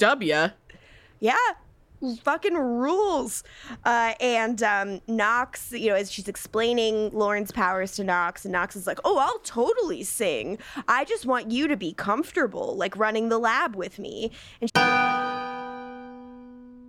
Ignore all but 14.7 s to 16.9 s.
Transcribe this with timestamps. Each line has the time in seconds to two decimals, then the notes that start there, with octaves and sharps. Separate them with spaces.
14.75 B3 G5